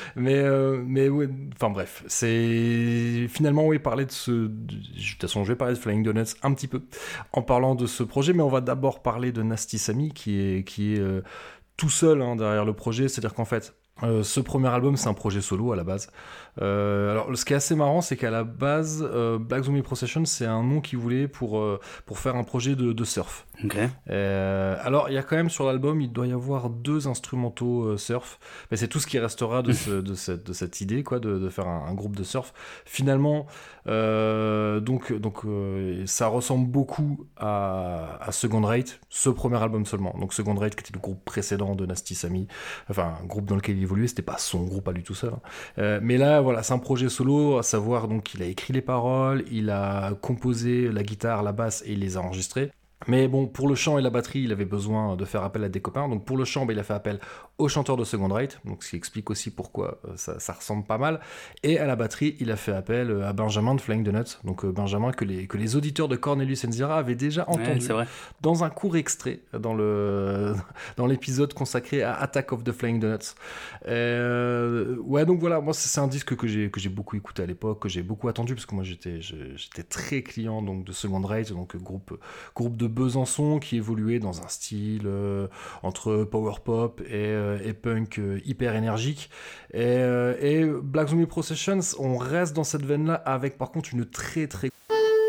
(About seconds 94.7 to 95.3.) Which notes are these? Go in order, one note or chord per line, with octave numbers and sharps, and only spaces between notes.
A4